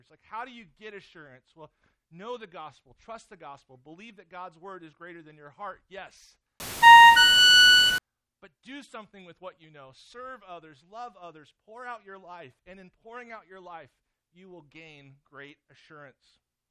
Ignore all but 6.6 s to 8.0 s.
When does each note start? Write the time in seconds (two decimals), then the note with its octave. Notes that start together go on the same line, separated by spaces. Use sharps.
6.83 A#5
7.16 F#6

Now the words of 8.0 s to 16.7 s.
But do something with what you know. Serve others, love others, pour out your life. And in pouring out your life, you will gain great assurance.